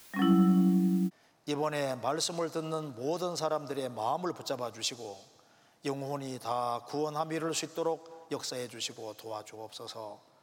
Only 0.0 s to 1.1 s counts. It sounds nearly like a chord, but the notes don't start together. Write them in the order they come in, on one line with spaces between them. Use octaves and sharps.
G3 C#4 F#3 E4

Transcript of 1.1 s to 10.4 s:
이번에 말씀을 듣는 모든 사람들의 마음을 붙잡아 주시고 영혼이 다 구원함 이룰 수 있도록 역사해 주시고 도와주옵소서.